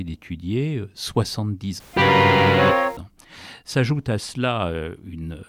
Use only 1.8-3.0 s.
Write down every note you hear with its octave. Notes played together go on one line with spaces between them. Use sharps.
G2 C#3 F#3 F4 G4 A#4 B4 B5
C4 C#5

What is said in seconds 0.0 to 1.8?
d'étudier, 70